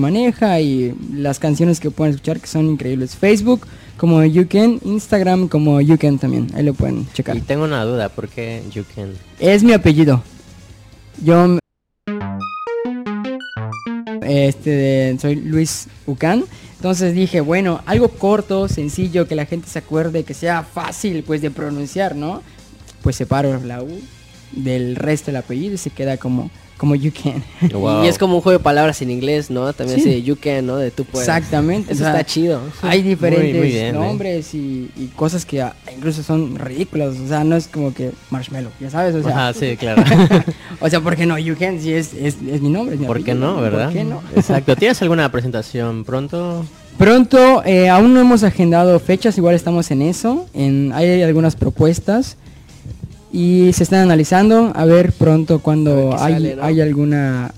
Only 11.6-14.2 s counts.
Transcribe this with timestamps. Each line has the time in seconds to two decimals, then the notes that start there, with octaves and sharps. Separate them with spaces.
12.07 G#3
12.21 G2
12.40 D#6
12.67 A#4
12.85 B3
13.06 G#3
13.24 C4
13.40 F#6
13.57 A2
13.72 D6
13.86 A#3
14.07 A3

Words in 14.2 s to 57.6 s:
este, soy Luis Ucan. Entonces dije, bueno, algo corto, sencillo, que la gente se acuerde, que sea fácil pues de pronunciar, ¿no? Pues separo la U del resto del apellido y se queda como como you can. Y es como un juego de palabras en inglés, ¿no? También sí. you can, ¿no? De tú puedes. Exactamente. Eso está chido. Hay diferentes ¿eh? nombres y, cosas que incluso son ridículas. O sea, no es como que marshmallow, ya sabes. O sea, ah, sí, claro. o sea, ¿por qué no? You can, si es, es, mi nombre. ¿Por qué no, verdad? ¿Por qué no? Exacto. ¿Tienes alguna presentación pronto? Pronto, eh, aún no hemos agendado fechas, igual estamos en eso. En, hay algunas propuestas y se están analizando a ver pronto cuando hay, hay alguna